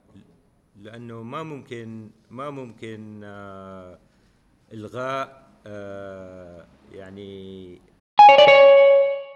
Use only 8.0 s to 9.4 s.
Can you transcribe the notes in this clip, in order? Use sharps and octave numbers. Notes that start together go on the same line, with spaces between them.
G#5
C#5
D5
C#5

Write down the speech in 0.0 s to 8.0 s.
لأنه ما ممكن ما ممكن آه الغاء آه يعني